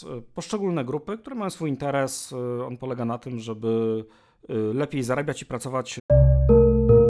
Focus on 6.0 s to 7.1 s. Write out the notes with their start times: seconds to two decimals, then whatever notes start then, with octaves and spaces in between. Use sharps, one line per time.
6.10 C2 D5
6.49 A3 A#4
6.89 A#2 A#4